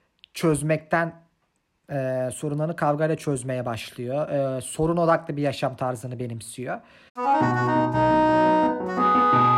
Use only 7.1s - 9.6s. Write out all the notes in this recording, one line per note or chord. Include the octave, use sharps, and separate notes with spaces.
B3
C#4
D#4
B2 F#4
B3 F#4
D#4
B2
B1 D#4
B2
F#3
B3
B3
F#3
F#4
B3 G#4
B3
B2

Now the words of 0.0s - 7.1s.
çözmekten e, sorunlarını kavgayla çözmeye başlıyor. E, sorun odaklı bir yaşam tarzını benimsiyor